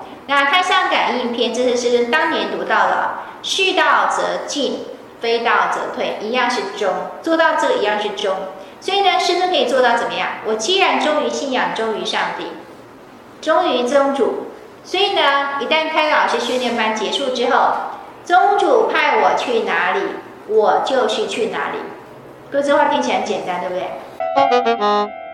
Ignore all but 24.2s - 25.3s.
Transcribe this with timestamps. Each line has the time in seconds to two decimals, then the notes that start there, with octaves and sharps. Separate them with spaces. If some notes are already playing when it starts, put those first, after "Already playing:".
Already playing: E5 F#5
24.37 C#4 F5 G5
24.51 B3
24.66 A#3
24.80 G#3